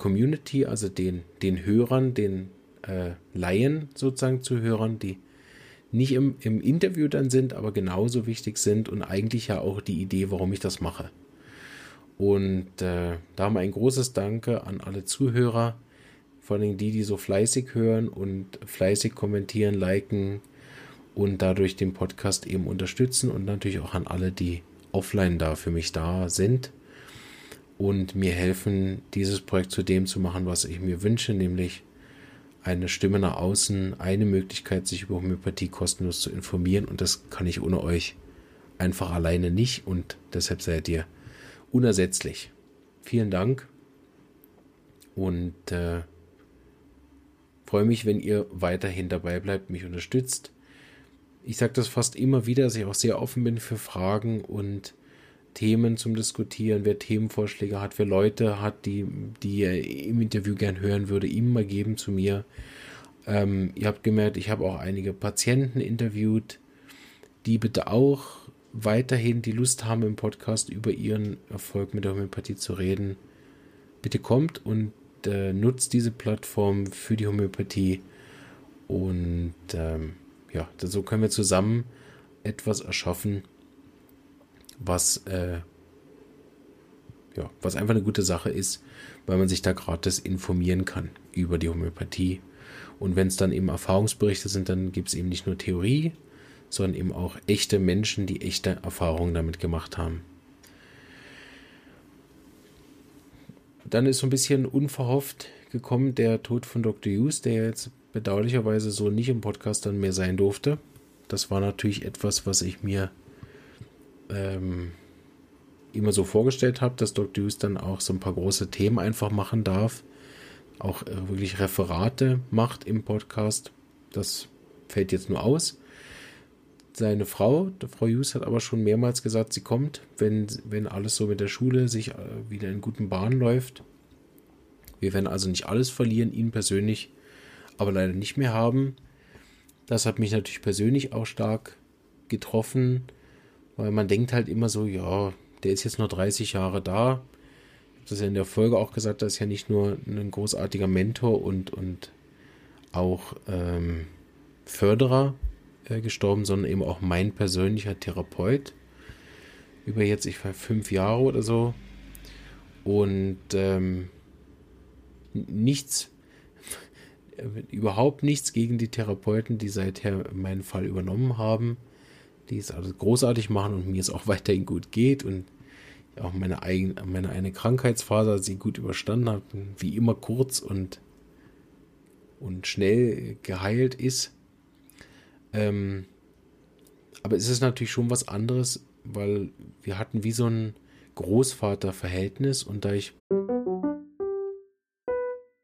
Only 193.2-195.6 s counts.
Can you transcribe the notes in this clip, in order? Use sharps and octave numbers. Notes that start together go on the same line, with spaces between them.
G3
B3
F#3
D4
G4
B4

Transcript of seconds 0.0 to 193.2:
Community, also den, den Hörern, den äh, Laien sozusagen zu Hörern, die nicht im, im Interview dann sind, aber genauso wichtig sind und eigentlich ja auch die Idee, warum ich das mache. Und äh, da wir ein großes Danke an alle Zuhörer, vor allem die, die so fleißig hören und fleißig kommentieren, liken und dadurch den Podcast eben unterstützen und natürlich auch an alle, die offline da für mich da sind und mir helfen, dieses Projekt zu dem zu machen, was ich mir wünsche, nämlich eine Stimme nach außen, eine Möglichkeit, sich über Homöopathie kostenlos zu informieren. Und das kann ich ohne euch einfach alleine nicht. Und deshalb seid ihr unersetzlich. Vielen Dank und äh, freue mich, wenn ihr weiterhin dabei bleibt, mich unterstützt. Ich sage das fast immer wieder, dass ich auch sehr offen bin für Fragen und Themen zum Diskutieren. Wer Themenvorschläge hat, wer Leute hat, die, die er im Interview gern hören würde, ihm mal geben zu mir. Ähm, ihr habt gemerkt, ich habe auch einige Patienten interviewt, die bitte auch weiterhin die Lust haben, im Podcast über ihren Erfolg mit der Homöopathie zu reden, bitte kommt und äh, nutzt diese Plattform für die Homöopathie. Und ähm, ja, so können wir zusammen etwas erschaffen, was, äh, ja, was einfach eine gute Sache ist, weil man sich da gratis informieren kann über die Homöopathie. Und wenn es dann eben Erfahrungsberichte sind, dann gibt es eben nicht nur Theorie, sondern eben auch echte Menschen, die echte Erfahrungen damit gemacht haben. Dann ist so ein bisschen unverhofft gekommen der Tod von Dr. Hughes, der jetzt bedauerlicherweise so nicht im Podcast dann mehr sein durfte. Das war natürlich etwas, was ich mir ähm, immer so vorgestellt habe, dass Dr. Hughes dann auch so ein paar große Themen einfach machen darf. Auch äh, wirklich Referate macht im Podcast. Das fällt jetzt nur aus. Seine Frau, Frau Hughes, hat aber schon mehrmals gesagt, sie kommt, wenn, wenn alles so mit der Schule sich äh, wieder in guten Bahnen läuft. Wir werden also nicht alles verlieren, ihn persönlich aber leider nicht mehr haben. Das hat mich natürlich persönlich auch stark getroffen, weil man denkt halt immer so, ja, der ist jetzt nur 30 Jahre da. Ich habe das ja in der Folge auch gesagt, das ist ja nicht nur ein großartiger Mentor und, und auch ähm, Förderer äh, gestorben, sondern eben auch mein persönlicher Therapeut. Über jetzt, ich war fünf Jahre oder so. Und ähm, nichts, überhaupt nichts gegen die Therapeuten, die seither meinen Fall übernommen haben, die es alles großartig machen und mir es auch weiterhin gut geht und auch meine eigene, meine eine Krankheitsphase, sie gut überstanden hat, wie immer kurz und, und schnell geheilt ist. Ähm, aber es ist natürlich schon was anderes, weil wir hatten wie so ein Großvaterverhältnis und da ich